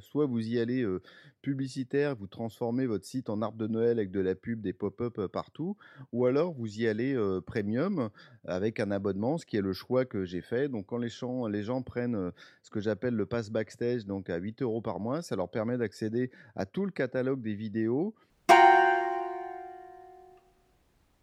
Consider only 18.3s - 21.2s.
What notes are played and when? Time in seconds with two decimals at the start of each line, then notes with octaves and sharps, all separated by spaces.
18.49 F4 F#4 G5 A#5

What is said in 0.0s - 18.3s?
Soit vous y allez euh, publicitaire, vous transformez votre site en arbre de Noël avec de la pub, des pop-up euh, partout, ou alors vous y allez euh, premium avec un abonnement, ce qui est le choix que j'ai fait. Donc, quand les gens, les gens prennent ce que j'appelle le pass backstage, donc à 8 euros par mois, ça leur permet d'accéder à tout le catalogue des vidéos